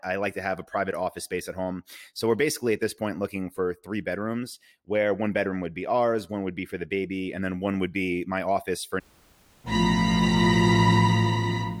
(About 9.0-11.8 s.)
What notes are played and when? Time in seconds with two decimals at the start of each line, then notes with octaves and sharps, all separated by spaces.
9.67 A1 B2 F3 A#5 B5 B6